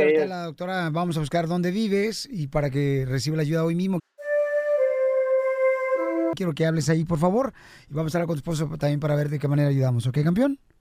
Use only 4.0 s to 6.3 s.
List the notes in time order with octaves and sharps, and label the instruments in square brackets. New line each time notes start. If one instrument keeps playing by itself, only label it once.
[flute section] D5
C5
C5
E4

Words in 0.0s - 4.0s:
Ahorita ir. la doctora, vamos a buscar dónde vives y para que reciba la ayuda hoy mismo,